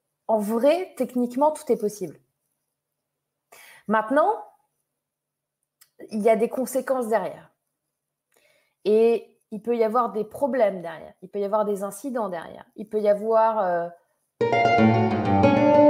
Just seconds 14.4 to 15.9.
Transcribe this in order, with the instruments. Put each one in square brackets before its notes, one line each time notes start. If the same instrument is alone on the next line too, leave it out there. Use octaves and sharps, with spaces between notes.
[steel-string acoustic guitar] A#4
F5
F5
A2
F#4
G#2
G2
C#4
D4
D4